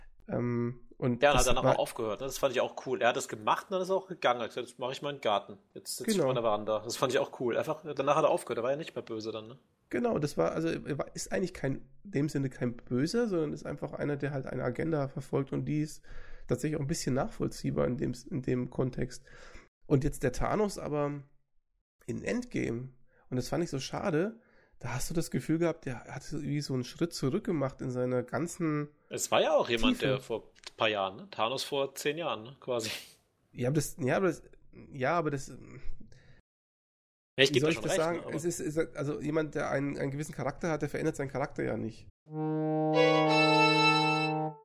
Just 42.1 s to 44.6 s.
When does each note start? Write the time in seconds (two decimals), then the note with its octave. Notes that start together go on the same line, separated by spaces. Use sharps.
42.29 D#3
42.93 B4 C#5
43.27 A4 E6